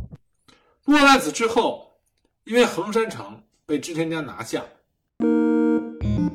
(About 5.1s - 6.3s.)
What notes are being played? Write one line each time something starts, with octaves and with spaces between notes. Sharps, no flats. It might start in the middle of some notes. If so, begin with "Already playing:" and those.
A#3 D#4 A#4
D2 A2 G#3
F3 D4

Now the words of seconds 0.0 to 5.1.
不过在此之后，因为横山城被织田家拿下，